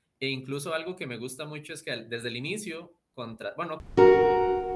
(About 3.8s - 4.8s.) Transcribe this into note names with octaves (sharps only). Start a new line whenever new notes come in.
F#4 A#4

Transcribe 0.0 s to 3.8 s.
E incluso algo que me gusta mucho es que desde el inicio, contra, bueno, no